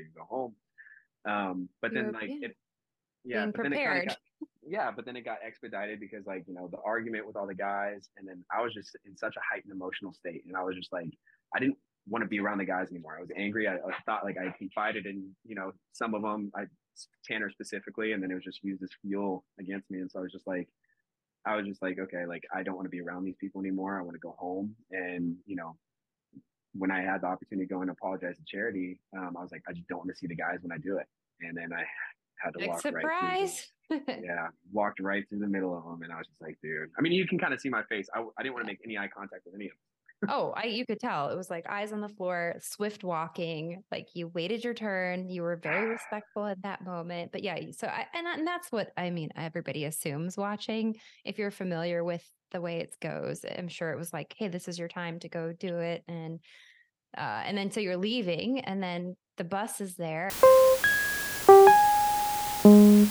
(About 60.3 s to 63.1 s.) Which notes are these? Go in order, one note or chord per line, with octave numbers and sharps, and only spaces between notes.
C5
G#6
G4
G#5
G#3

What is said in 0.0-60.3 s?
to go home. Um, but then like it, yeah, Being prepared. Got, yeah, but then it got expedited because like, you know, the argument with all the guys. And then I was just in such a heightened emotional state. And I was just like, I didn't want to be around the guys anymore. I was angry. I, I, thought like I confided in, you know, some of them, I Tanner specifically, and then it was just used as fuel against me. And so I was just like, I was just like, okay, like I don't want to be around these people anymore. I want to go home. And, you know, when I had the opportunity to go and apologize to charity, um, I was like, I just don't want to see the guys when I do it. And then I had to Big walk surprise. right through yeah, walked right through the middle of them. And I was just like, dude, I mean, you can kind of see my face. I, I didn't want to make any eye contact with any of them oh, I you could tell it was like eyes on the floor, swift walking. Like you waited your turn. You were very respectful at that moment. But yeah, so I and, and that's what I mean. Everybody assumes watching. If you're familiar with the way it goes, I'm sure it was like, hey, this is your time to go do it, and uh, and then so you're leaving, and then the bus is there.